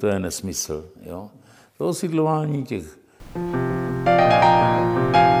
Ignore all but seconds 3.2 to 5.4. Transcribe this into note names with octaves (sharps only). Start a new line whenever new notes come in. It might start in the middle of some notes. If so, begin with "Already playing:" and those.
F3
C3
F3
C3
F3 D5 F5
D#5 G5
A#2
F5 G#5
F3 G5 A#5
A#2
F3
C3
F3 F5 G#5